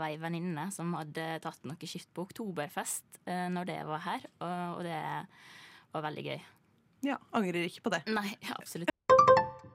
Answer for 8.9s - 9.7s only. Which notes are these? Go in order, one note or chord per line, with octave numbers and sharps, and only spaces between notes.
C5
D6
C5
A5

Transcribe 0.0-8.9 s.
ei venninne som hadde tatt noe skift på Oktoberfest eh, når det var her, og, og det var veldig gøy. Ja, Angrer ikke på det. Nei, absolutt